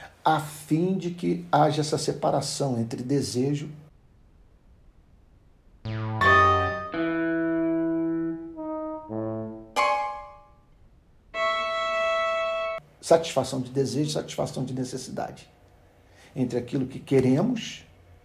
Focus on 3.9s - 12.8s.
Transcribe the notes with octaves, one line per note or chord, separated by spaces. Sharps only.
A2
F#2 G4 D#5 C#6 A6
E3
D#4
A2
D5 G#5 C6 C#6
E5 C#6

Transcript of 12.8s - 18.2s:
satisfação de desejo e satisfação de necessidade. Entre aquilo que queremos,